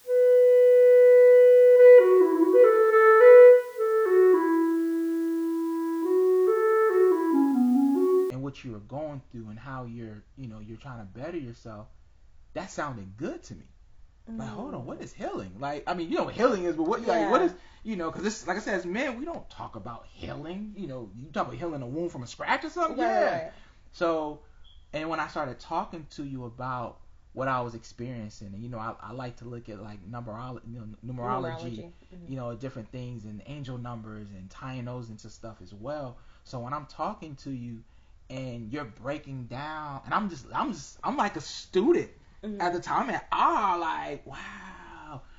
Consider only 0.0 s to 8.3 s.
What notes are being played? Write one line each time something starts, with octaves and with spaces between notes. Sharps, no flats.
B4
B4
F#4
E4
E4
F#4
B4
A4
A4
B4
A4
F#4
E4
F#4
A4
F#4
E4
C#4
B3
C#4
F#4